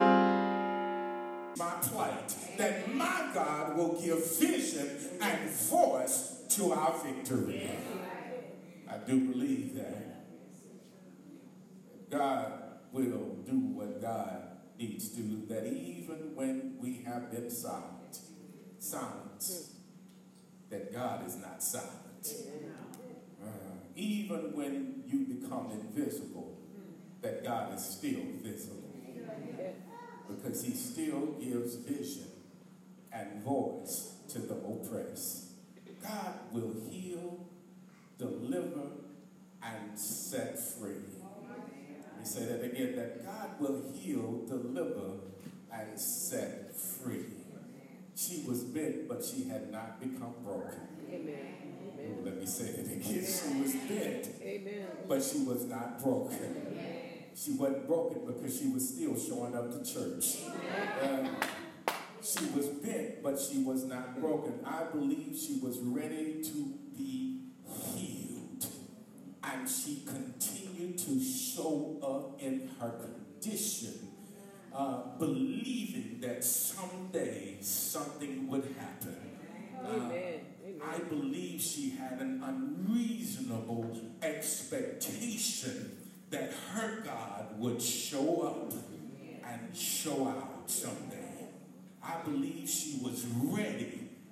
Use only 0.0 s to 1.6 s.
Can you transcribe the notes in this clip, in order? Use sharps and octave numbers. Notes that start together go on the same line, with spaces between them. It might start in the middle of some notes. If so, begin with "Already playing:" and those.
Already playing: G3 C4 F4 G#4